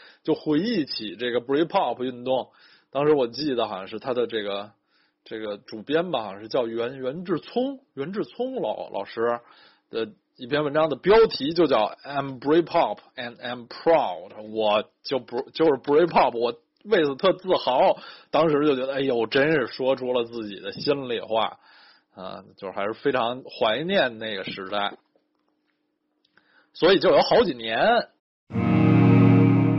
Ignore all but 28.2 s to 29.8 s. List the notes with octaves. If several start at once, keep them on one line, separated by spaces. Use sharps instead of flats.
F#2 A#2 D#3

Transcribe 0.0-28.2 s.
就回忆起这个 Britpop 运动。当时我记得好像是他的这个这个主编吧，好像是叫袁袁志聪，袁志聪老老师 的一篇文章的标题就叫 "I'm Britpop and I'm proud"，我就不就是 Britpop，我。为此特自豪，当时就觉得，哎呦，真是说出了自己的心里话。啊，就是还是非常怀念那个时代，所以就有好几年，